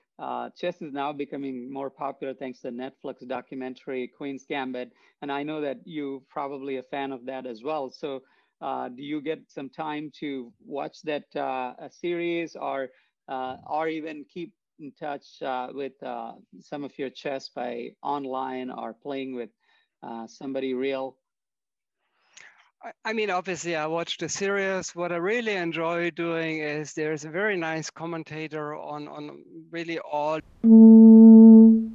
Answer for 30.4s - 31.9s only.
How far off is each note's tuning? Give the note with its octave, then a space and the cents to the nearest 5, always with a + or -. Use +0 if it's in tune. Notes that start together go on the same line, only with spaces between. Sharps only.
A3 +25